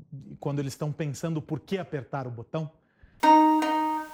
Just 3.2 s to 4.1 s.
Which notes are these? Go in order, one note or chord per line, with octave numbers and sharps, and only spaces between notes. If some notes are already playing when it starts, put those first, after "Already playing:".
D#4 A#5
D#4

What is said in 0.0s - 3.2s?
quando eles estão pensando por que apertar o botão